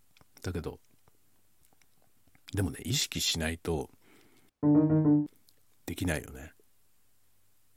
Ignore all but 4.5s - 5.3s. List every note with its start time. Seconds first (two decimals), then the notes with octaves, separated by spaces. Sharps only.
4.63 D3
4.75 D#3
4.90 D#3
5.05 D3